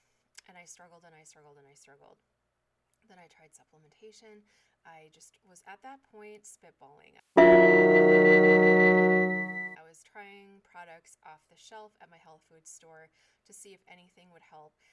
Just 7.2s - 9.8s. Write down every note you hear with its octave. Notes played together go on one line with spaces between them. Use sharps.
D#3 F#3 F4 E5 B6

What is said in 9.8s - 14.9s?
I was trying products off the shelf at my health food store to see if anything would help.